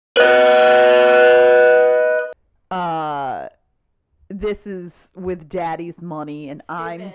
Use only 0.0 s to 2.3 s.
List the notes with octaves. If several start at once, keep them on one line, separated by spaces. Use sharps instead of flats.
B4 D#5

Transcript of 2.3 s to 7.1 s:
uh, this is with daddy's money and I'm Stupid.